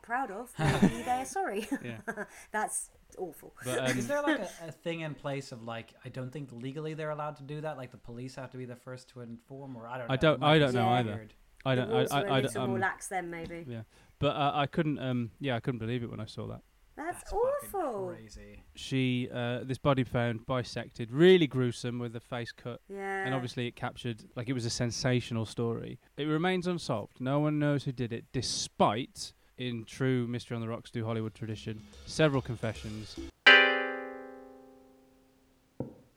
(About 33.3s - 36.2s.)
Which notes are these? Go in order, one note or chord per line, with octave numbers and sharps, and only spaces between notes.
C4 G4 G#4 B4 D5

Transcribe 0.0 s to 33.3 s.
proud of. Maybe they're sorry. Yeah. That's awful. But, um, Is there like a, a thing in place of like I don't think legally they're allowed to do that? Like the police have to be the first to inform, or I don't. know. I don't- I don't know weird. either. I don't. the rules I, were I, I, a little um, more lax then, maybe. yeah. But uh, I couldn't. Um, yeah, I couldn't believe it when I saw that. That's, That's awful. Crazy. She, uh, this body found bisected, really gruesome, with the face cut. Yeah. And obviously, it captured like it was a sensational story. It remains unsolved. No one knows who did it, despite, in true Mystery on the Rocks do Hollywood tradition, several confessions